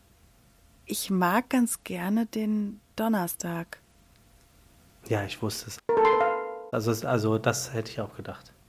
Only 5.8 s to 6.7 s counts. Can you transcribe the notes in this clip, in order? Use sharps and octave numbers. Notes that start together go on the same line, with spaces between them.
A#4
A4
C6
B4
F5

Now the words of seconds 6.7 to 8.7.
Also, also das hätte ich auch gedacht.